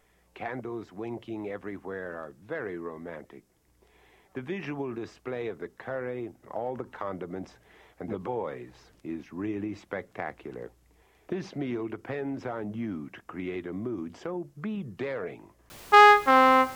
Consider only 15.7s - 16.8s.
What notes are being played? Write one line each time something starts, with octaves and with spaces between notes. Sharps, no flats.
G#4
C4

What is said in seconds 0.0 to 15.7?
Candles winking everywhere are very romantic. The visual display of the curry, all the condiments, and the boys is really spectacular. This meal depends on you to create a mood, so be daring.